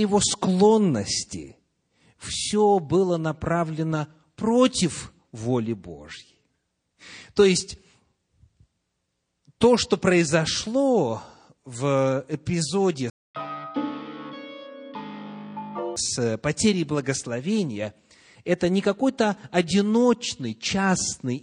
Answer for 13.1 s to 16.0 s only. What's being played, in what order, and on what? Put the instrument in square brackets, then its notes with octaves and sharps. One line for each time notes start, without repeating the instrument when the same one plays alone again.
[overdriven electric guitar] D3 [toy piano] E5 B5 [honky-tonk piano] G5 D#6
[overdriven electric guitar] D3 A3 [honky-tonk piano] A#3 C4 D4 [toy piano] D#4
[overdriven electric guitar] C#5
[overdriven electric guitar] D#3 G#3 [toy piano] A4 A5 B5
[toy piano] A5
[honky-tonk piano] F4 D5 [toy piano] B4 A#5 D6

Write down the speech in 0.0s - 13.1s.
его склонности, все было направлено против воли Божьей. То есть, то, что произошло в эпизоде